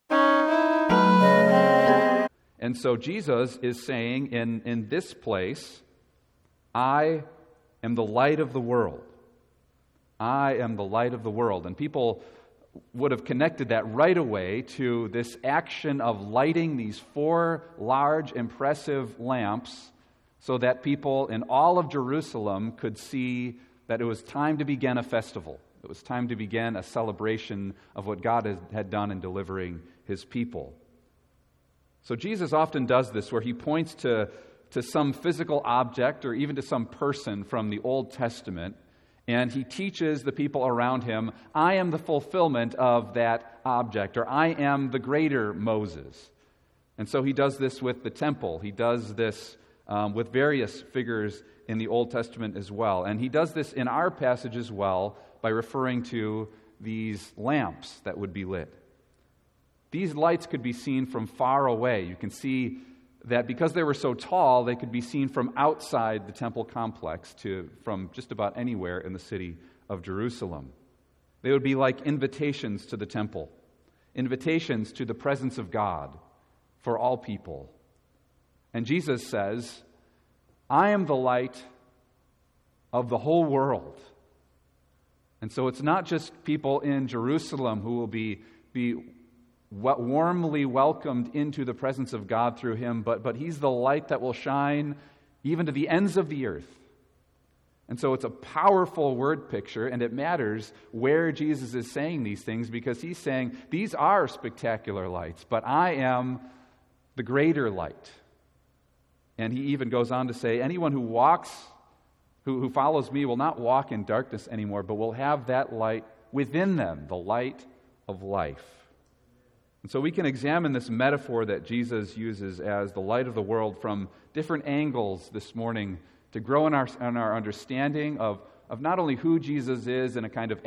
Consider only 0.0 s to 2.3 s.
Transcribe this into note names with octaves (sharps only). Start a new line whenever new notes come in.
C#4 D#4
E4
F#3 A3 B4 F6
C#3 D#5
C4
B3 G4 G#4